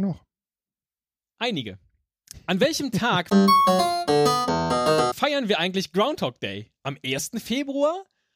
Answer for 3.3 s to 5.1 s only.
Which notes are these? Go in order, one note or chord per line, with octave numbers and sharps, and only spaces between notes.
G2
C#6
F#3
F4
D3
B3
E2
B2
D#3
B2